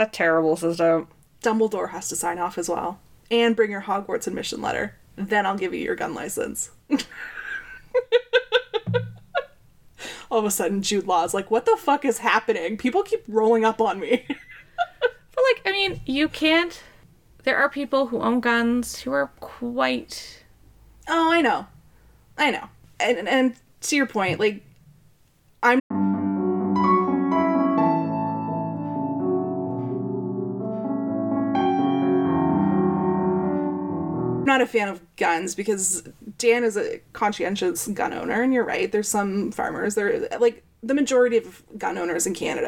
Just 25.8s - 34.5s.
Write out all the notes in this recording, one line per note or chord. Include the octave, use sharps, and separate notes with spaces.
G2
G2
F#3
G2
B5
F#3 C#6
C#4
E4 B5
C#4
E3 A5
A2
A2
E3
D4
C#3
F#3
C#3
B2
G3
G3
G3
A3
C#4
A2
C#4
F#3 G5
C#3
F#3
E2
G2
F#3
F#3
F#3
D4
D4
E2
B2